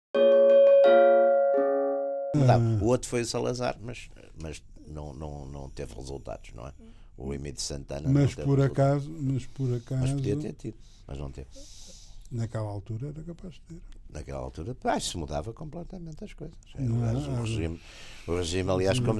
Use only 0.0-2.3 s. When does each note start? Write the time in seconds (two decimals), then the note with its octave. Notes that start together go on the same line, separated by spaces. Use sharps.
0.15 A#3 F4 G#4 C#5
0.32 C#5
0.50 C#5
0.67 C#5
0.84 A#3 F4 G#4 C#5 F5
1.54 C#4 G#4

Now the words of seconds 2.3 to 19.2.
mudavam. O outro foi o Salazar, mas, mas não, não, não teve resultados, não é? O Emílio Santana mas por acaso Mas por acaso. Mas podia ter tido, mas não teve. Naquela altura era capaz de ter. Naquela altura, ah, se mudava completamente as coisas. Não, aliás, o, regime, o regime, aliás, como